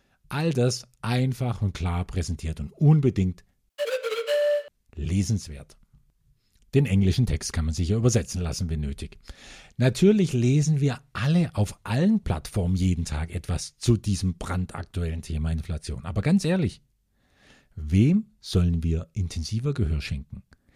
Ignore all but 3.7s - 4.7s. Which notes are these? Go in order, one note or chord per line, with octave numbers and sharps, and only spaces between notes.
D5
A#4
C5
A#4
A4
A#4
D5